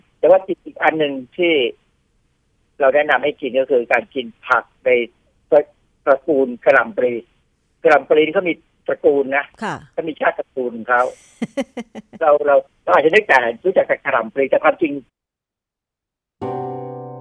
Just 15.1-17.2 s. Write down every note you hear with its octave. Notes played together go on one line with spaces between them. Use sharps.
C3 B3 C4 D4 F#4 G4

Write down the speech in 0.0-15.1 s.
แต่ว่าอีกอันหนึ่งที่เราแนะนำให้กินก็คือการกินผักในตระกูลกระหล่ำปลีกระหล่ำปลีนี่เขามีตระกูลนะค่ะเขามีชาติตระกูลของเขาเราเราเราอาจจะนึกแต่รู้จักแต่กระหล่ำปลีแต่ความจริง